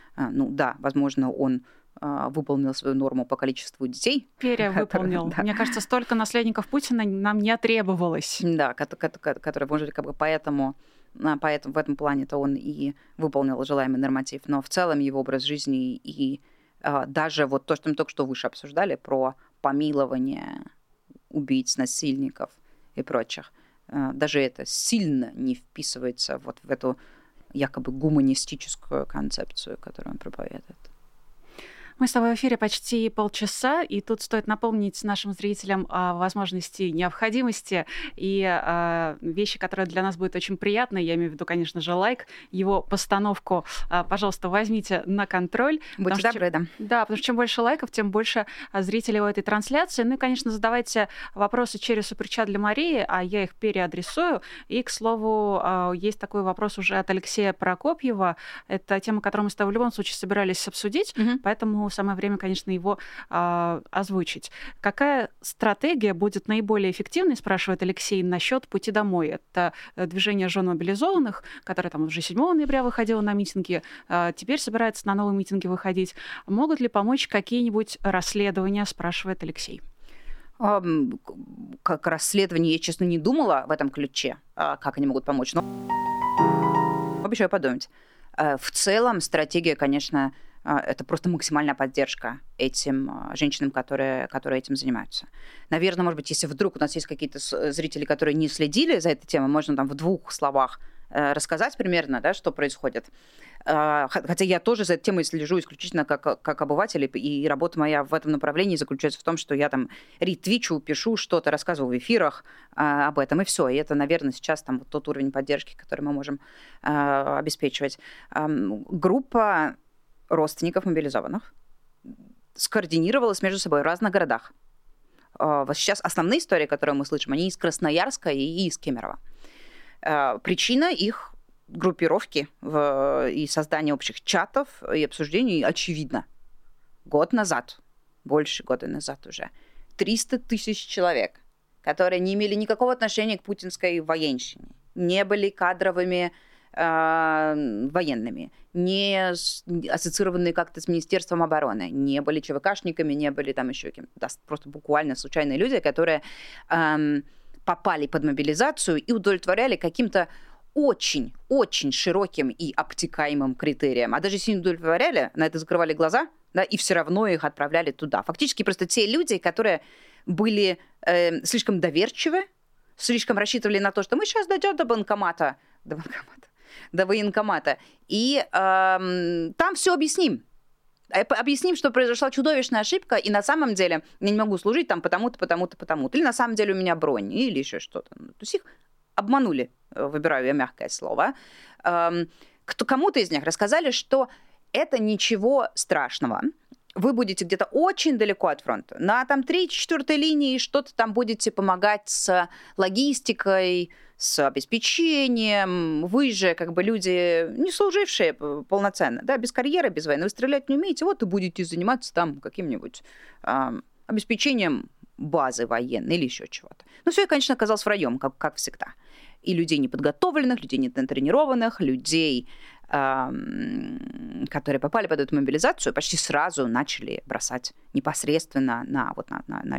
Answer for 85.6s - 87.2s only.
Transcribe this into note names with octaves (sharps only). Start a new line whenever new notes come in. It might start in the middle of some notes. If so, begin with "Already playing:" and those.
Already playing: B2 G3
A#5
A#5
B5
C#3 E3 G3 A#5
B5
A#5